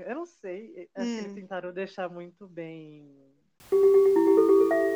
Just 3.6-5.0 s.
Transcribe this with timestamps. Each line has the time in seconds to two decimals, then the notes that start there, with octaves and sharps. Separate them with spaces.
3.72 G4
3.83 G4
3.94 G4
4.05 G4
4.16 E4
4.27 G4
4.37 A4
4.49 G4
4.60 A4
4.71 E5